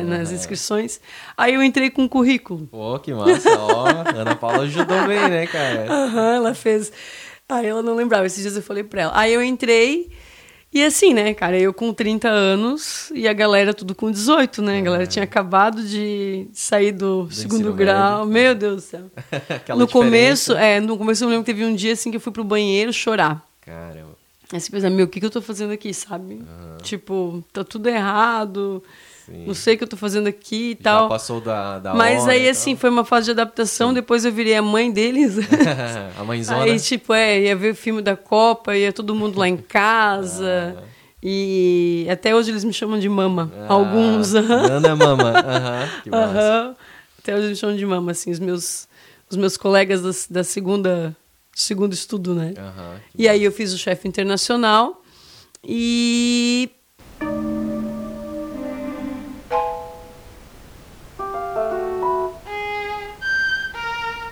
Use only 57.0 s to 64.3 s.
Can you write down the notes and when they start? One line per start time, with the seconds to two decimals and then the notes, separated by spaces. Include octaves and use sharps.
57.21 D2 C3 D#4 D5
58.50 G#3 C4 D4
59.51 B4 E5 G#5 A5 C6
61.19 G4
61.34 F5
61.56 A3
61.71 F#4
62.02 B5
62.47 G#4
63.23 G6
63.75 A#4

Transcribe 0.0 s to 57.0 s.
nas inscrições. Aí eu entrei com o currículo. Pô, que massa, ó. Ana Paula ajudou bem, né, cara? Aham, uhum, ela fez. Aí ela não lembrava, esses dias eu falei para ela. Aí eu entrei e assim, né, cara, eu com 30 anos e a galera tudo com 18, né? A galera é. tinha acabado de sair do, do segundo grau. Médio. Meu Deus do céu. no começo, é, no começo eu lembro que teve um dia assim que eu fui pro banheiro chorar. Caramba. Aí você pensa, meu, o que, que eu tô fazendo aqui, sabe? Uhum. Tipo, tá tudo errado. Sim. Não sei o que eu tô fazendo aqui e Já tal. passou da, da Mas aí, assim, foi uma fase de adaptação. Sim. Depois eu virei a mãe deles. a mãezona. Aí, tipo, é, ia ver o filme da Copa, ia todo mundo lá em casa. Ah. E até hoje eles me chamam de mama. Ah, Alguns. Ana é mama. Uhum, uhum. Até hoje eles me chamam de mama, assim, os meus, os meus colegas da, da segunda, segundo estudo, né? Uhum, e aí eu fiz o chefe internacional. E